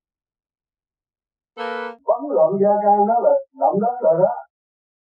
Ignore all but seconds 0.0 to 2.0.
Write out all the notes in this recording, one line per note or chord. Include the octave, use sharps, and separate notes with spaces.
A#3 A4 B4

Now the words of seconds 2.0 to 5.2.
bắn loạn gia can đó là động đất rồi đó.